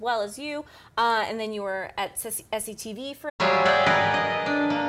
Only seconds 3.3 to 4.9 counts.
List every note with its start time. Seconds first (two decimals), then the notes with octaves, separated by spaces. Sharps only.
3.40 F#3 G3 F4 G#4 E5 F#5
3.65 G#4 D5 E5 F#5 G5
3.86 G#4 A#4 B4 D5 D#5
4.14 D#5
4.46 D4
4.70 A#3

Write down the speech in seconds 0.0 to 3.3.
well as you. Uh, and then you were at SCTV for